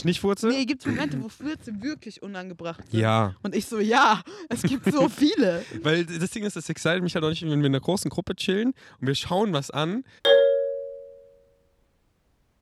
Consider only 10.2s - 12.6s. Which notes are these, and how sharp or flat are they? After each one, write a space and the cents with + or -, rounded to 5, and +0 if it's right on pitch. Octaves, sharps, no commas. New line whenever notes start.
A#4 +0 C#5 +0